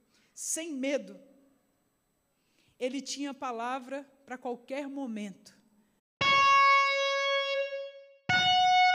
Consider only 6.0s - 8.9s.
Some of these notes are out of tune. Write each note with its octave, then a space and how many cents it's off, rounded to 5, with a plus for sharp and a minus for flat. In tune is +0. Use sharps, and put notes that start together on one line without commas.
C#5 -5
F#5 -15